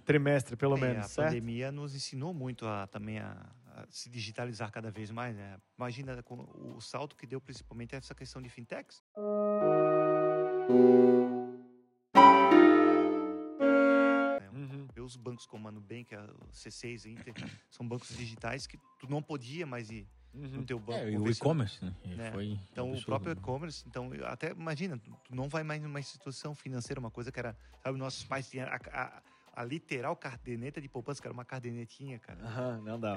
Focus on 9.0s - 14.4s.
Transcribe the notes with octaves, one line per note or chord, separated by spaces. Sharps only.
G#3 D#5
D#3 F#4
B2 G4
G2 C#4 A4 G5 B5
D#4 F4
A#3 C#4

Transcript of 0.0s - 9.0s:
trimestre, pelo é, menos. A certo? pandemia nos ensinou muito a, também a, a, se digitalizar cada vez mais. Né? Imagina o salto que deu principalmente essa questão de fintechs.